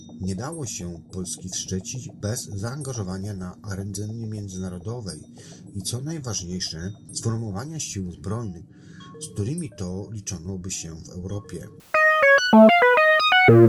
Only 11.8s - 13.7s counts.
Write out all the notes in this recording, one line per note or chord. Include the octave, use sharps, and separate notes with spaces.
D#5
C#5
F#6
A3
F5
B4
D#5
D#6
F#5
A#2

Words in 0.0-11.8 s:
Nie dało się Polski wszczecić bez zaangażowania na arenie międzynarodowej i co najważniejsze, sformowania sił zbrojnych, z którymi to liczono by się w Europie.